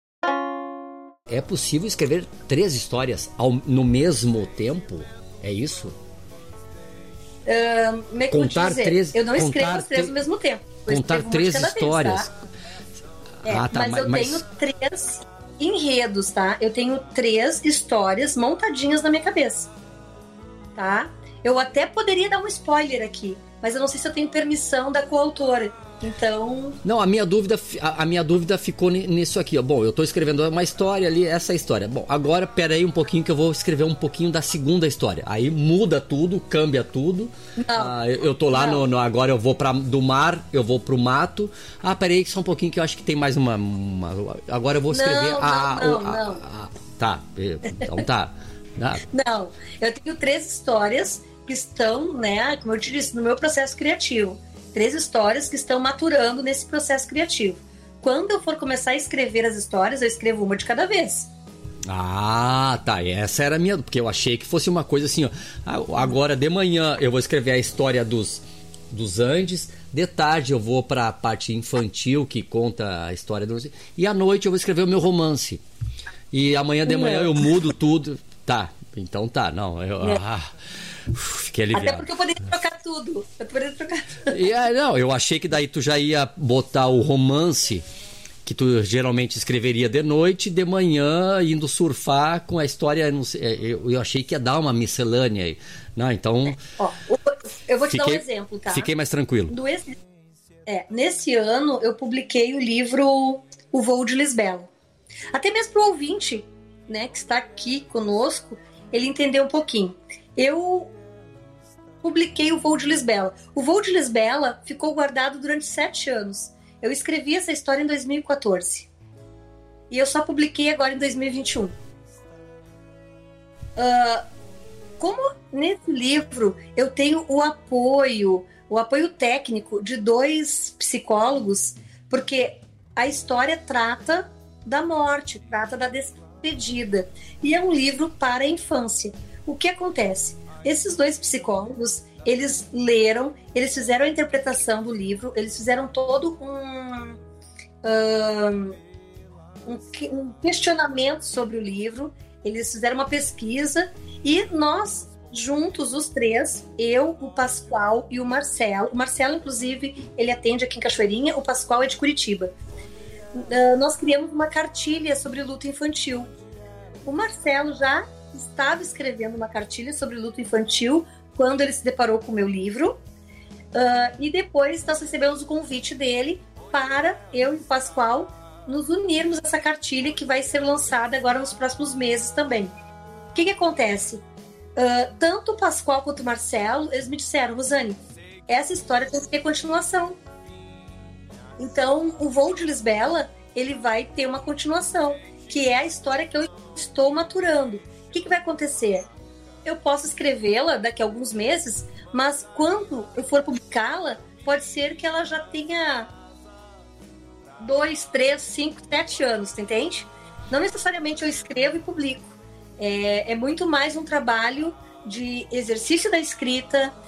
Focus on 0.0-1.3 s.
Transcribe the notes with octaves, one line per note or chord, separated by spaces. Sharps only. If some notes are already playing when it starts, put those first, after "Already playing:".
C#4 F4